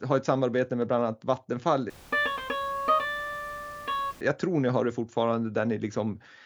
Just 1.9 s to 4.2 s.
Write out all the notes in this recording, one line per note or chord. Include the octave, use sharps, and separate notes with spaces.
D5
C#5
C5
C#5
D#5
D5
C#5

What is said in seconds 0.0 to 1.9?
har ett samarbete med bland annat Vattenfall.